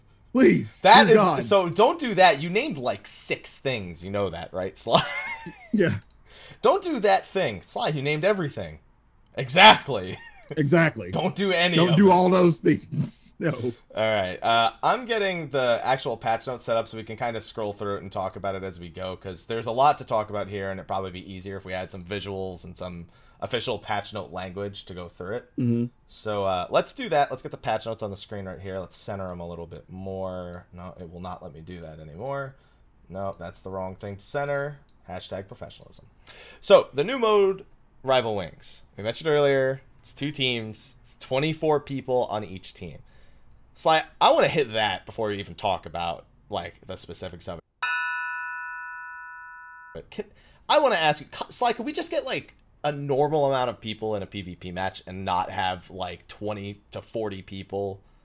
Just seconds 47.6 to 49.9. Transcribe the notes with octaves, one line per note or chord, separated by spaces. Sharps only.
B5 E6 F#6 A6 D#7 E7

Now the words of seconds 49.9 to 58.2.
it. Can, I want to ask you, Sly, could we just get like a normal amount of people in a PvP match and not have like 20 to 40 people